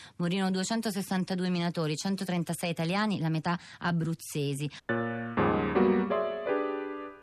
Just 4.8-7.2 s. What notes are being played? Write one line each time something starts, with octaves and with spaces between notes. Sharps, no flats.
A#2 C#5 F#6 A6
D#2 G#2 C#3 F3 G3 G#3
F#3 G3 A#3 B3 F#4
G#4 C#5 D5 E5 C6 D#6
D4 G4 G#4 B4 D5